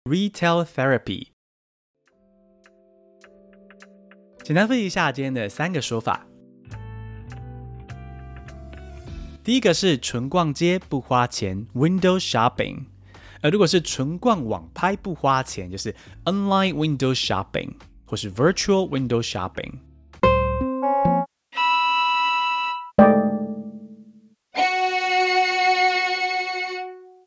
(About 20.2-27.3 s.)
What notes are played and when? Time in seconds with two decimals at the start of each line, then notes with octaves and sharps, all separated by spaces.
20.23 C#2 A2 F#3 C5
20.61 C4
20.82 C#4
21.05 F3 A#3 C4
21.54 B5 E6
22.98 G#3 A3 D5 D#5 G5
24.58 F#4 F#5 C#7